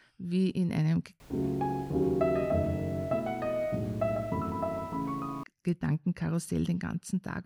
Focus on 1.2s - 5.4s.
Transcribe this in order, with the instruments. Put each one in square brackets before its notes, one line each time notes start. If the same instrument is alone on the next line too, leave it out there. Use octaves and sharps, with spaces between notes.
[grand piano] C#2 C#3 F#3 A3
[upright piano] G#5
[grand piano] D#2 C#3 F#3
[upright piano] E5
D#5
[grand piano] F#1 F#2 D#3 A3 [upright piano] E5
[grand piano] B2 A3 E4 [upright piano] E5
[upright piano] F#5
D#5
[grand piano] B1 A2 G#3
[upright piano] E5
E5
[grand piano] G#1 F#2 E3 A3 E4 [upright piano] B5
[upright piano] E6
B5
E5
B5
[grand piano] C#3 E3 A3 [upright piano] B5
[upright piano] C#6
D#6